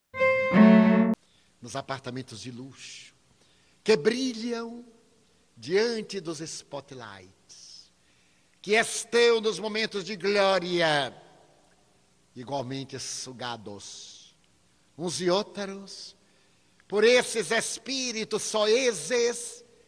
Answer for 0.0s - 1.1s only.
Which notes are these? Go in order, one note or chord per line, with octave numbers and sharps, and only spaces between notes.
C5
F#3 A3